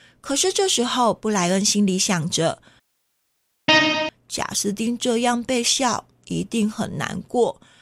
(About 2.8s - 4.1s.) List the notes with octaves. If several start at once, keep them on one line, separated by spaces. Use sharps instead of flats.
D#4